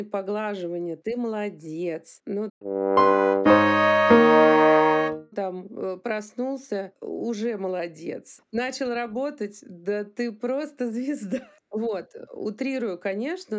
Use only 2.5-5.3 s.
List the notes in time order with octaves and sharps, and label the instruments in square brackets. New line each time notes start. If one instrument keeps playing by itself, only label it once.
[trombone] G2
[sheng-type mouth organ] B4 [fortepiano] C6
[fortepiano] G#2 C5 [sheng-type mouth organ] D#4 C#5 D#5
[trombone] D#3 [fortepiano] A#3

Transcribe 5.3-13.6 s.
там, э, проснулся, уже молодец. Начал работать, да ты просто звезда. Вот, утрирую, конечно,